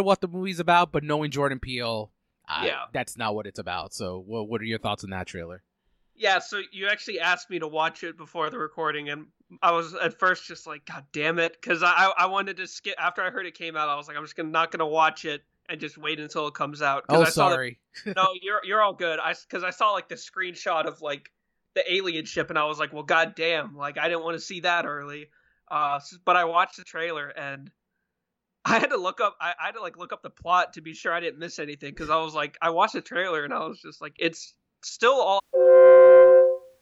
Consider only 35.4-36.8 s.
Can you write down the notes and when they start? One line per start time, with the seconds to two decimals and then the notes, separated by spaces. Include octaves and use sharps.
35.55 F#4 C5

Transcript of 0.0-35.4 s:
of what the movie's about. But knowing Jordan Peele, uh, Yeah. that's not what it's about. So, what what are your thoughts on that trailer? Yeah, so you actually asked me to watch it before the recording, and I was at first just like, God damn it, because I I wanted to skip after I heard it came out. I was like, I'm just gonna not gonna watch it and just wait until it comes out. Oh, I that- sorry. no, you're you're all good. I because I saw like the screenshot of like the alien ship, and I was like, well, god damn, like I didn't want to see that early. Uh, but I watched the trailer and. I had to look up. I, I had to like look up the plot to be sure I didn't miss anything because I was like, I watched the trailer and I was just like, it's still all